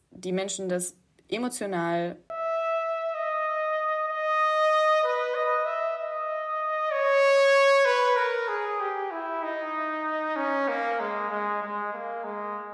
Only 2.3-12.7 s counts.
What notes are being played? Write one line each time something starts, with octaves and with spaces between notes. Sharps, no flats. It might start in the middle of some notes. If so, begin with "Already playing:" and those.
Already playing: E5
D#5
D#5
B4
D#5
E5
D#5
C#5
B4
A#4
G#4
G4
E4
D#4
C#4
A#3
G#3
G#3
G#3
A#3
G#3